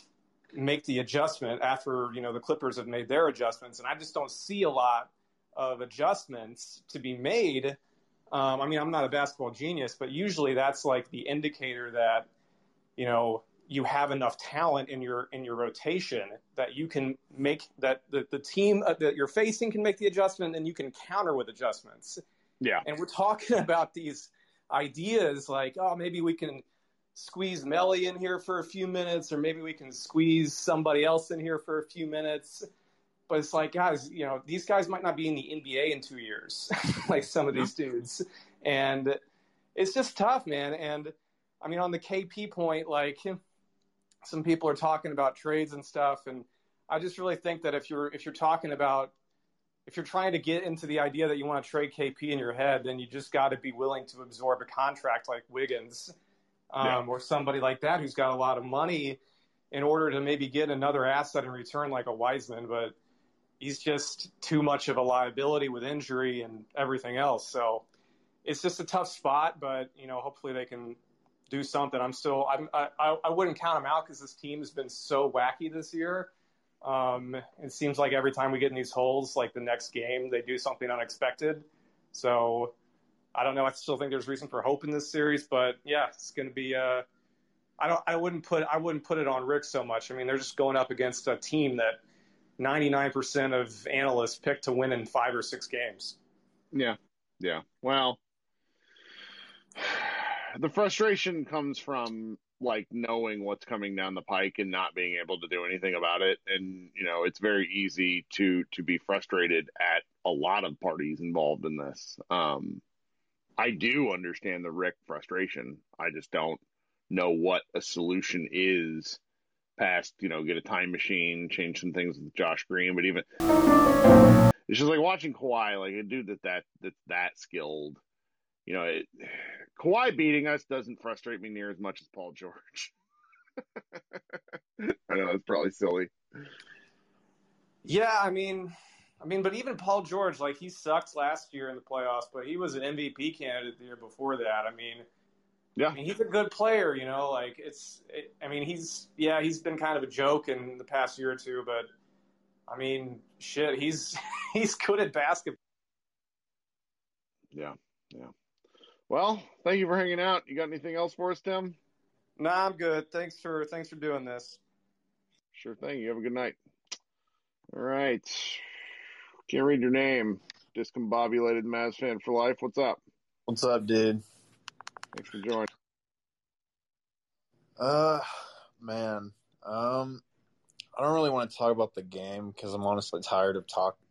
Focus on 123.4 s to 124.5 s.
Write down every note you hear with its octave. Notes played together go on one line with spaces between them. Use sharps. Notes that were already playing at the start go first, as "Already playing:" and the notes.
Already playing: A1
D#4
D4
C#4
B1 A#2 C4
C#4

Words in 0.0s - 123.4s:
make the adjustment after, you know, the Clippers have made their adjustments and I just don't see a lot of adjustments to be made. Um, I mean, I'm not a basketball genius, but usually that's like the indicator that, you know, you have enough talent in your in your rotation that you can make that the, the team uh, that you're facing can make the adjustment and you can counter with adjustments. Yeah. And we're talking about these ideas like, oh, maybe we can squeeze Melli in here for a few minutes, or maybe we can squeeze somebody else in here for a few minutes. But it's like, guys, you know, these guys might not be in the NBA in two years, like some of these dudes. And it's just tough, man. And I mean, on the KP point, like some people are talking about trades and stuff, and I just really think that if you're if you're talking about if you're trying to get into the idea that you want to trade KP in your head, then you just got to be willing to absorb a contract like Wiggins um, Yeah. or somebody like that who's got a lot of money in order to maybe get another asset in return like a Wiseman, but he's just too much of a liability with injury and everything else. So it's just a tough spot, but you know, hopefully they can do something. I'm still, I'm, I, I wouldn't count them out because this team has been so wacky this year. Um, it seems like every time we get in these holes, like the next game, they do something unexpected. So I don't know. I still think there's reason for hope in this series, but yeah, it's going to be. Uh, I don't. I wouldn't put. I wouldn't put it on Rick so much. I mean, they're just going up against a team that 99% of analysts pick to win in five or six games. Yeah, yeah. Well, the frustration comes from like knowing what's coming down the pike and not being able to do anything about it and you know it's very easy to to be frustrated at a lot of parties involved in this um i do understand the rick frustration i just don't know what a solution is past you know get a time machine change some things with josh green but even